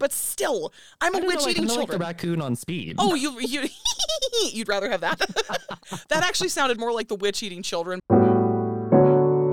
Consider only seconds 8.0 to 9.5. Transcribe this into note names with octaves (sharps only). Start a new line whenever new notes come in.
A2 G3 B3 F#4
D3 F#3 B3 F#4 C#5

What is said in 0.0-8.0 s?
but still, I'm a witch know, I eating kinda like the raccoon on speed. Oh, you you you'd rather have that? that actually sounded more like the witch eating children,